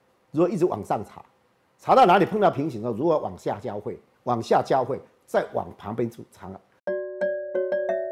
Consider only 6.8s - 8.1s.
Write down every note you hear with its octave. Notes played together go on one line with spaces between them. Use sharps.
F#4 D5
C#5 D5
F#4 C#5
D5
C#5 E5